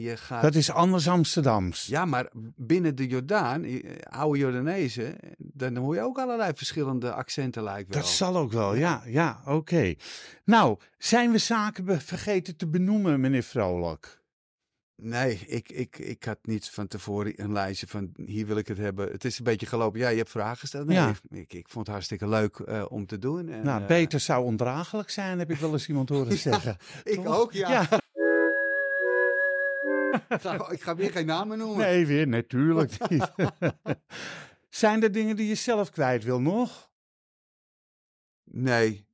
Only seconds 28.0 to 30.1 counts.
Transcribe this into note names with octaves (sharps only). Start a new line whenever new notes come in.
E4 G#4 B4 C#5
F#4 B4
D4 G4 C5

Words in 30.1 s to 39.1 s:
Ga, ik ga weer geen namen noemen. Nee, weer, natuurlijk niet. zijn er dingen die je zelf kwijt wil nog? Nee,